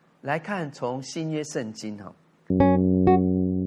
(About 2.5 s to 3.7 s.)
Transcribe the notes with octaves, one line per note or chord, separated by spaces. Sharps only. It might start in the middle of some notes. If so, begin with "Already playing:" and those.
Already playing: F#2
C#4
F#4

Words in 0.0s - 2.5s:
来看从新约圣经哈，